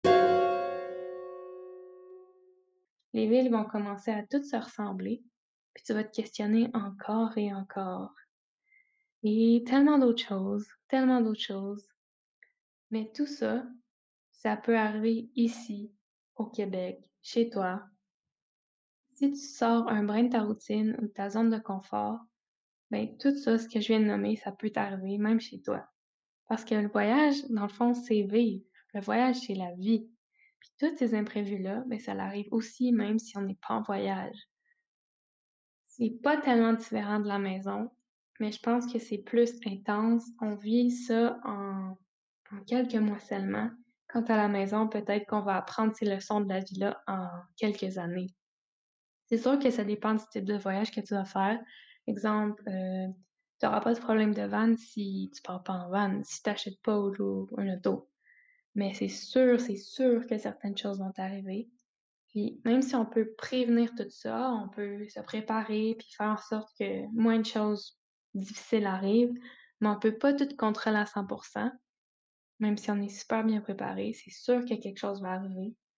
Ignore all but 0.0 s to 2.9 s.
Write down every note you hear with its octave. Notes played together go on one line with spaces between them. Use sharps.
F#4 C5 C#5 F5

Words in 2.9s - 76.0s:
les villes vont commencer à toutes se ressembler, puis tu vas te questionner encore et encore. Et tellement d'autres choses, tellement d'autres choses. Mais tout ça, ça peut arriver ici, au Québec, chez toi. Si tu sors un brin de ta routine ou de ta zone de confort, ben tout ça, ce que je viens de nommer, ça peut t'arriver même chez toi. Parce que le voyage, dans le fond, c'est vivre. Le voyage, c'est la vie. Puis tous ces imprévus-là, ben, ça arrive aussi même si on n'est pas en voyage. C'est pas tellement différent de la maison, mais je pense que c'est plus intense. On vit ça en, en quelques mois seulement. Quant à la maison, peut-être qu'on va apprendre ces leçons de la vie-là en quelques années. C'est sûr que ça dépend du type de voyage que tu vas faire. Exemple, euh, tu n'auras pas de problème de van si tu pars pas en van, si tu n'achètes pas au, un auto. Mais c'est sûr, c'est sûr que certaines choses vont t'arriver. Puis même si on peut prévenir tout ça, on peut se préparer puis faire en sorte que moins de choses difficiles arrivent, mais on peut pas tout contrôler à 100%. Même si on est super bien préparé, c'est sûr que quelque chose va arriver.